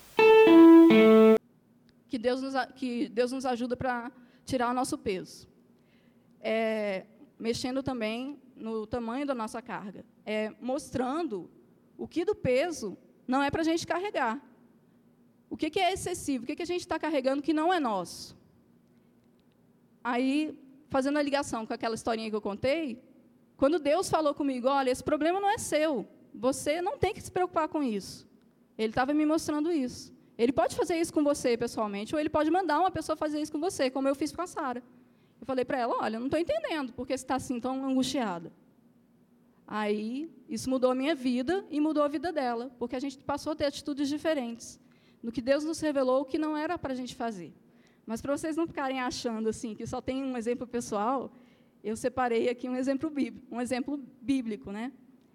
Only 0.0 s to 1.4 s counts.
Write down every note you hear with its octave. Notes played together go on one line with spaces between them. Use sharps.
A4
E4
A3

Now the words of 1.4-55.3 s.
que Deus nos, que Deus nos ajuda para tirar o nosso peso. É, mexendo também no tamanho da nossa carga. É, mostrando o que do peso não é para a gente carregar. O que, que é excessivo? O que, que a gente está carregando que não é nosso? Aí, fazendo a ligação com aquela historinha que eu contei, quando Deus falou comigo, olha, esse problema não é seu, você não tem que se preocupar com isso. Ele estava me mostrando isso. Ele pode fazer isso com você pessoalmente, ou ele pode mandar uma pessoa fazer isso com você, como eu fiz com a Sara. Eu falei para ela, olha, não estou entendendo porque você está assim tão angustiada. Aí, isso mudou a minha vida e mudou a vida dela, porque a gente passou a ter atitudes diferentes. No que Deus nos revelou que não era para a gente fazer. Mas para vocês não ficarem achando assim que só tem um exemplo pessoal, eu separei aqui um exemplo bíblico, um exemplo bíblico, né?